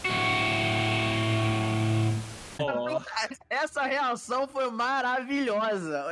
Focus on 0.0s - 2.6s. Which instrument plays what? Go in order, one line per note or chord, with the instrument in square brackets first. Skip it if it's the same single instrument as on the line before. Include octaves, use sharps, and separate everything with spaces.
[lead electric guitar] A2 F#4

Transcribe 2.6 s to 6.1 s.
porra. Essa reação foi maravilhosa.